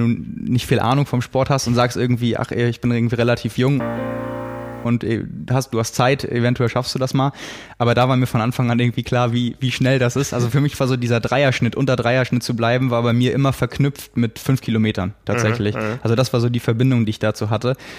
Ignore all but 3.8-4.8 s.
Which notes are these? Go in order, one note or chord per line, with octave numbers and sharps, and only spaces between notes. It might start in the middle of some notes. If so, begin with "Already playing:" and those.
Already playing: A#1 A#2 A#3 D4
C4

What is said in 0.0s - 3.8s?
du nicht viel Ahnung vom Sport hast und sagst irgendwie, ach, ich bin irgendwie relativ jung